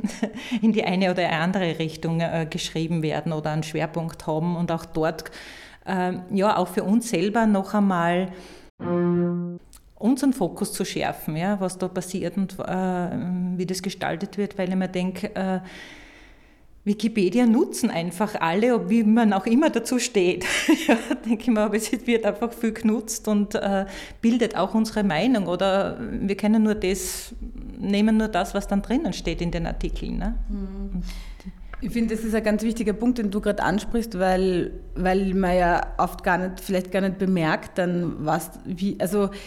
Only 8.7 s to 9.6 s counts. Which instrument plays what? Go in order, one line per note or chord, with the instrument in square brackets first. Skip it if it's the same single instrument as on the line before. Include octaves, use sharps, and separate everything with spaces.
[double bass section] F3